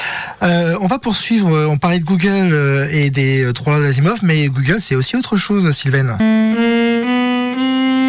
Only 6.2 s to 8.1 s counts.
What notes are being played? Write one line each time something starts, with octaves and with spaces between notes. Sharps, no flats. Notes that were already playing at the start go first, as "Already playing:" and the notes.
Already playing: A3
A#3
B3
C4